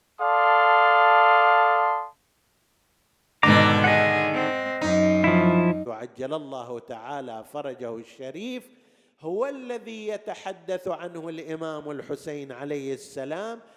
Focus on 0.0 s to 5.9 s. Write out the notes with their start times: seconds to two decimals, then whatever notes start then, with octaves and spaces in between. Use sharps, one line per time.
0.20 A4 D5 F5 A5 C6 D#6
3.43 G#2 B2 D3 D#3 A#5 D6
3.84 G#4 D#5 F#5
4.34 C4
4.81 F#2 D#4
5.24 F3 E4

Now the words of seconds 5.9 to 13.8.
عجل الله تعالى فرجه الشريف هو الذي يتحدث عنه الإمام الحسين عليه السلام